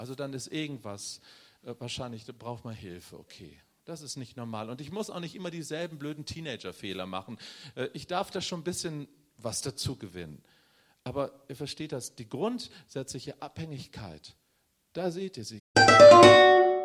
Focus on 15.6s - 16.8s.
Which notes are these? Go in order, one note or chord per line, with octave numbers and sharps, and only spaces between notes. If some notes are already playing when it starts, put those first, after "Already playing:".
G5
E5
D5
F4
F#4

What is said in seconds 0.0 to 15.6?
Also dann ist irgendwas äh, wahrscheinlich braucht man Hilfe, okay. Das ist nicht normal. Und ich muss auch nicht immer dieselben blöden Teenager-Fehler machen. Äh, ich darf da schon ein bisschen was dazu gewinnen. Aber ihr versteht das, die grundsätzliche Abhängigkeit, da seht ihr sie.